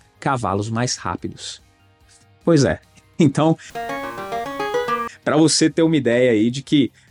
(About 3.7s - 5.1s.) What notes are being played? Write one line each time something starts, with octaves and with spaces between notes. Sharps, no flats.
A#3
C#4
A#2
G3
A#3
C#4
G#4
B4
A#3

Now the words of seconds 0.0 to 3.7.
cavalos mais rápidos. Pois é. Então,